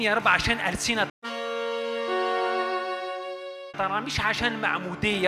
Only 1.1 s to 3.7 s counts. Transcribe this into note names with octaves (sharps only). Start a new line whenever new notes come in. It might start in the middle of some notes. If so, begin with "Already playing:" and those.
A#3 C#5
F#4